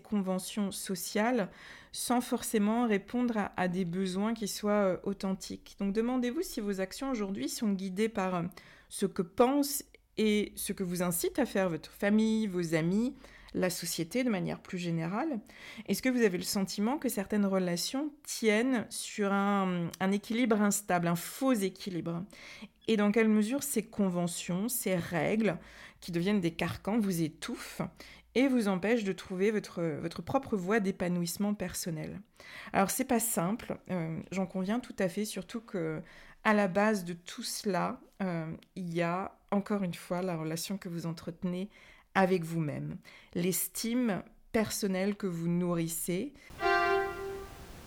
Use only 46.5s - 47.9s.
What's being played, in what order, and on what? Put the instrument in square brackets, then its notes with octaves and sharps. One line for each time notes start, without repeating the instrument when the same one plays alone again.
[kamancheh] F4 [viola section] G4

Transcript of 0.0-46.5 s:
conventions sociales sans forcément répondre à, des besoins qui soient euh, authentiques. Donc demandez-vous si vos actions aujourd'hui sont guidées par euh, ce que pensent et ce que vous incite à faire votre famille, vos amis, la société de manière plus générale. Est-ce que vous avez le sentiment que certaines relations tiennent sur un, équilibre instable, un faux équilibre? Et dans quelle mesure ces conventions, ces règles, qui deviennent des carcans, vous étouffent et vous empêchent de trouver votre, votre propre voie d'épanouissement personnel? Alors c'est pas simple, euh, j'en conviens tout à fait, surtout que à la base de tout cela, euh, il y a encore une fois la relation que vous entretenez avec vous-même, l'estime personnelle que vous nourrissez,